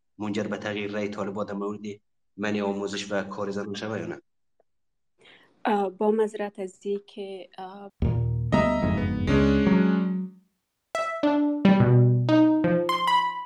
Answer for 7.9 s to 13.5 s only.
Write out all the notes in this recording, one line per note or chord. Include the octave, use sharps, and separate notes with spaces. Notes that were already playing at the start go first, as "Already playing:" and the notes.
D#2 A#2
D2 G3 B3 D#5 E5 A#5
F#1 F2 G#2
B3
C#2 G#3 C#4 D4
F#3
E5
D4
G3
B2
D#4
F3
C6
B5